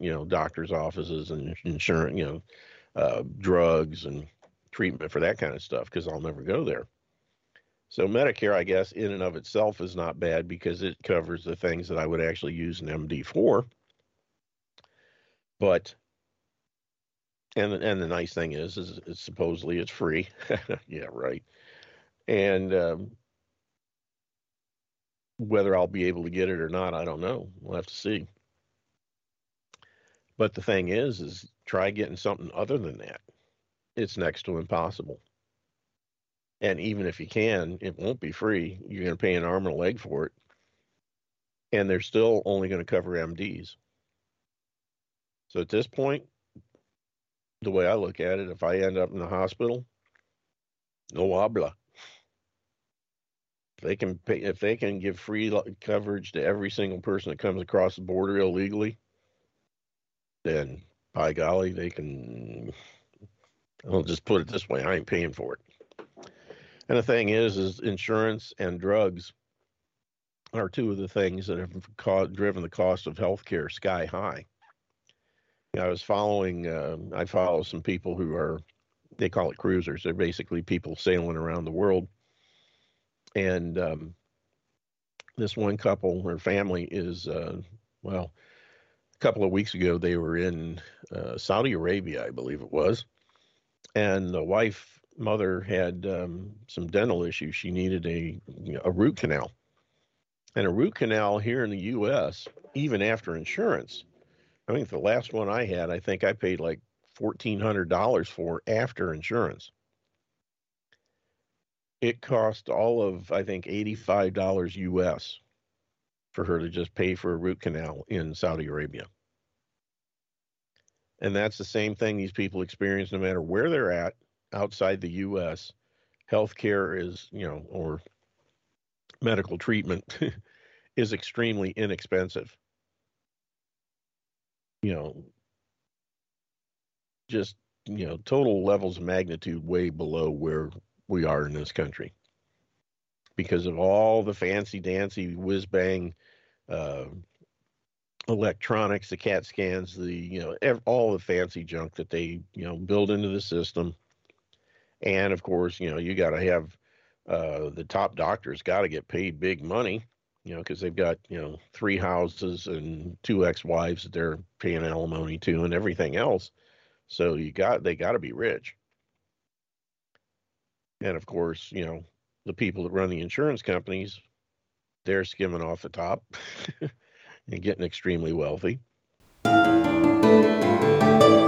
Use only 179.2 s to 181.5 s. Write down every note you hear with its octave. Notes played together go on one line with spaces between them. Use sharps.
E2 F5
E2
D4
D4
A3 B4
A3
G2 F4
D3
A3 G4
E3 D5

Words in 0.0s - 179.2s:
You know, doctors' offices and insurance, you know, uh, drugs and treatment for that kind of stuff because I'll never go there. So Medicare, I guess, in and of itself is not bad because it covers the things that I would actually use an MD for. But and and the nice thing is, is, is supposedly it's free. yeah, right. And um, whether I'll be able to get it or not, I don't know. We'll have to see. But the thing is, is try getting something other than that. It's next to impossible. And even if you can, it won't be free. You're going to pay an arm and a leg for it. And they're still only going to cover MDs. So at this point, the way I look at it, if I end up in the hospital, no habla. They can pay, if they can give free coverage to every single person that comes across the border illegally, then by golly, they can. I'll just put it this way: I ain't paying for it. And the thing is, is insurance and drugs are two of the things that have caused, driven the cost of healthcare sky high. I was following. Uh, I follow some people who are, they call it cruisers. They're basically people sailing around the world. And um, this one couple or family is, uh, well, a couple of weeks ago they were in uh, Saudi Arabia, I believe it was, and the wife mother had um, some dental issues. She needed a a root canal, and a root canal here in the U.S. even after insurance I think the last one I had, I think I paid like fourteen hundred dollars for after insurance. It cost all of I think eighty five dollars US for her to just pay for a root canal in Saudi Arabia. And that's the same thing these people experience no matter where they're at outside the US. Healthcare is, you know, or medical treatment is extremely inexpensive you know, just, you know, total levels of magnitude way below where we are in this country because of all the fancy dancy whiz bang uh, electronics, the CAT scans, the, you know, ev- all the fancy junk that they, you know, build into the system. And of course, you know, you got to have uh, the top doctors got to get paid big money you know, because they've got you know three houses and two ex-wives that they're paying alimony to and everything else. So you got they got to be rich. And of course, you know, the people that run the insurance companies, they're skimming off the top and getting extremely wealthy.